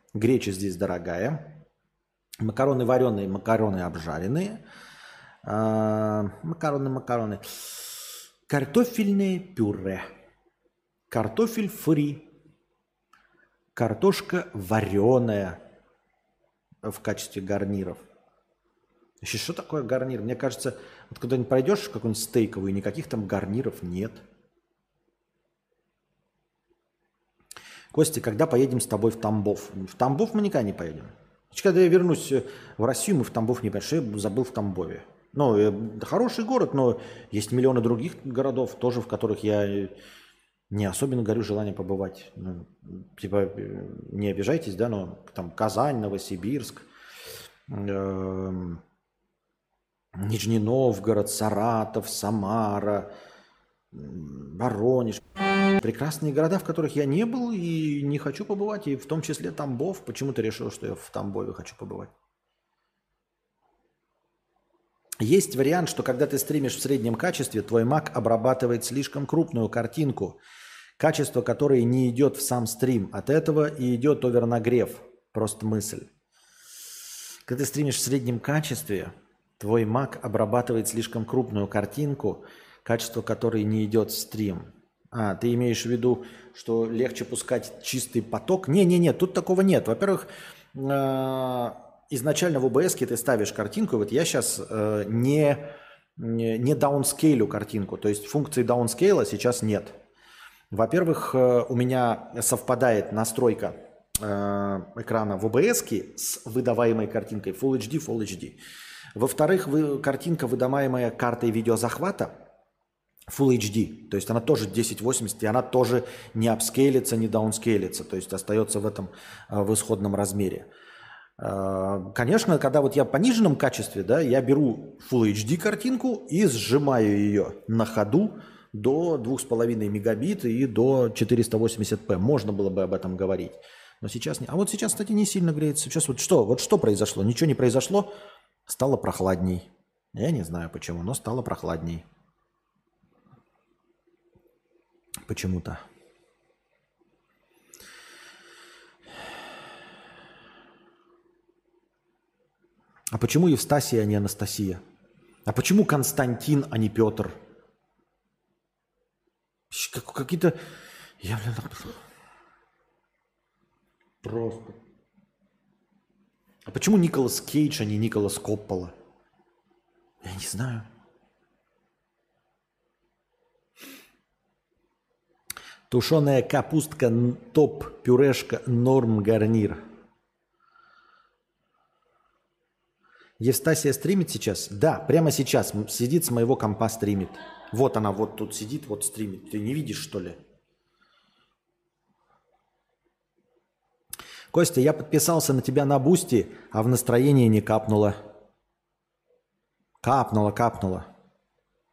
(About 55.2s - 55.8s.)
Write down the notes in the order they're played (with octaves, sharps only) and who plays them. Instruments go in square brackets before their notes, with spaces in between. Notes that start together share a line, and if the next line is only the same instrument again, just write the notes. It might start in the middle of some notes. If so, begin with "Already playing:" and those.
[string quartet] G3 G4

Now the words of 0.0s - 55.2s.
Греча здесь дорогая. Макароны вареные, макароны обжаренные. А, макароны, макароны. Картофельное пюре. Картофель фри. Картошка вареная в качестве гарниров. Вообще, что такое гарнир? Мне кажется, вот когда-нибудь пройдешь в какую-нибудь стейковую, никаких там гарниров нет. Костя, когда поедем с тобой в Тамбов? В Тамбов мы никогда не поедем. Когда я вернусь в Россию, мы в Тамбов не поедем. Я забыл в Тамбове. Ну, это хороший город, но есть миллионы других городов, тоже в которых я не особенно горю желание побывать. Ну, типа, не обижайтесь, да, но там Казань, Новосибирск, э, Нижний Новгород, Саратов, Самара, Воронеж.